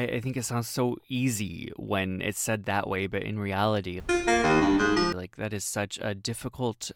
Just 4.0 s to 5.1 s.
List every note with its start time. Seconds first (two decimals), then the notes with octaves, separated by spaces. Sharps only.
4.09 F4
4.27 A#3
4.43 D#2
4.61 G2
4.78 G#2
4.96 F3